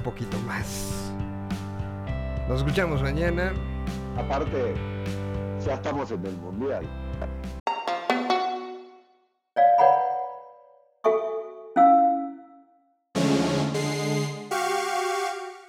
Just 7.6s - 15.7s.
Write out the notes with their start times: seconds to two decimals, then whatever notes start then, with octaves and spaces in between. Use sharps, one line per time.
7.67 A#5
7.87 F3
8.10 B3
8.30 F#4
9.56 C#5 D5 F5
9.78 B4 C#5 D5 F#5 A#5 B5
11.04 F#4 A4 E5 G#5 C#6 D#6
11.76 C#4 E4 F5 E6
13.15 E2 D3 F3 G#3 A3 C#4
13.74 D3 G#3 C7
14.51 F#4 G4 F5 C#6